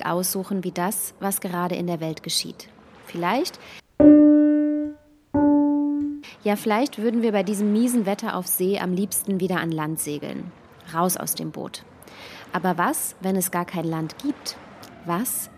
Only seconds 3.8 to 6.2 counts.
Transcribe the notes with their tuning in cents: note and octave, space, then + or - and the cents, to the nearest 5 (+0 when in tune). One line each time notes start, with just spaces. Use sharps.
D4 +25
D4 -20